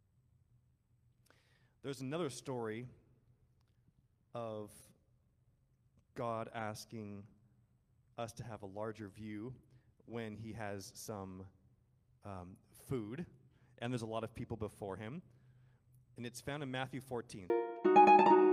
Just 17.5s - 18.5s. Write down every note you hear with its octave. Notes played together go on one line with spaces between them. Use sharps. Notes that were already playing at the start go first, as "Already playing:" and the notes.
Already playing: F4 A#4
D#4 F#4
G#5
G#5
A5
A#5
D#4 F#4